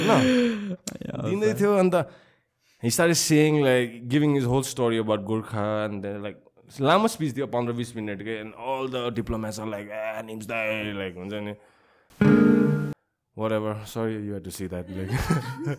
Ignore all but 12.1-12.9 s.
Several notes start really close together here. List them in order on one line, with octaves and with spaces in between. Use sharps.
G#3 D3 A#3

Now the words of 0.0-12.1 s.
No. दिँदै थियो अन्त he started saying like giving his whole story about Gurkha and then like लामो speech थियो पन्ध्र बिस मिनटकै and all the diplomats are like Neems दाई like हुन्छ नि